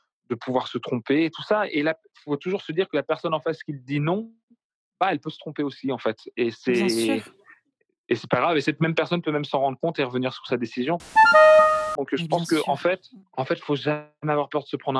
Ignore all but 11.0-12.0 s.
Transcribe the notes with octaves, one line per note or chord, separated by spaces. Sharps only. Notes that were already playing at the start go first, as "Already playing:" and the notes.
A5
F6
D#5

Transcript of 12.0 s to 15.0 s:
Donc, je pense que en fait, en fait, faut jamais avoir peur de se prendre